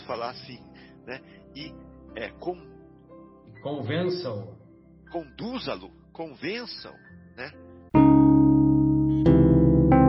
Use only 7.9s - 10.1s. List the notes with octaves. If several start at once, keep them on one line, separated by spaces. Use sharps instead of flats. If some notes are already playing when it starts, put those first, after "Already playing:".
C#2 C#3 G#3 C#4 D#4
C#2 C3 E3
C4